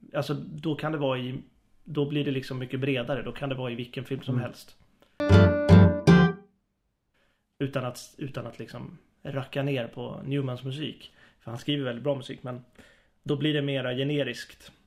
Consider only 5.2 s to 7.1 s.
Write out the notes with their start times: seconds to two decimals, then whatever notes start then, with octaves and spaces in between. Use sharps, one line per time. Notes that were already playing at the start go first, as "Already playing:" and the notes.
Already playing: D4
5.29 G2 F3 A3
5.69 G2 F3 A3
6.07 D2 D3 F3 G4